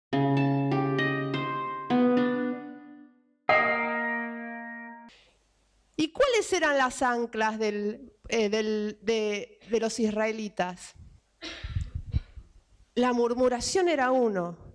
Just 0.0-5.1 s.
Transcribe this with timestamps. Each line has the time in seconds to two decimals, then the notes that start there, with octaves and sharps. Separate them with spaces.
0.13 C#3
0.37 A5
0.71 G4
0.98 D#5
1.34 C5
1.90 B3
2.17 D4
3.49 A#3 D#5 F#5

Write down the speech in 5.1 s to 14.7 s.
¿Y cuáles eran las anclas eh, de, de los israelitas? La murmuración era uno.